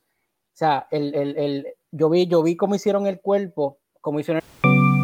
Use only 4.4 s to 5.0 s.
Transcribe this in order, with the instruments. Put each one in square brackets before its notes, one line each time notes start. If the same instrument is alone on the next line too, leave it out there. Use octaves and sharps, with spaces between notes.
[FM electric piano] C#3 F#3 B3 D6